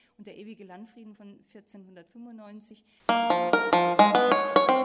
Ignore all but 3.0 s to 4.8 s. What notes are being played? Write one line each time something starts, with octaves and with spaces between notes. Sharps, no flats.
A#3
F3
A#4
F3
G#3
B3
C#5
C#5
C4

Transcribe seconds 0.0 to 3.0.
Und der ewige Landfrieden von 1495,